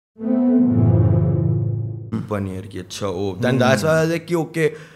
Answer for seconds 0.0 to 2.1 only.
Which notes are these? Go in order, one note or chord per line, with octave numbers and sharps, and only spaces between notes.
A3 B3 C4
A#1 F#2 A2 C#3 E3 F3
A1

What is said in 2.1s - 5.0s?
one year की अच्छा ओ देन दैट्स लाइक कि okay